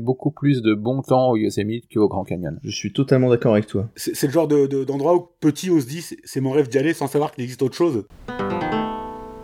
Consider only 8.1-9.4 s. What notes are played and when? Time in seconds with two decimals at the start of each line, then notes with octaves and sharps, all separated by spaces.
8.28 B3
8.39 G2
8.50 F3
8.61 D#3
8.72 A3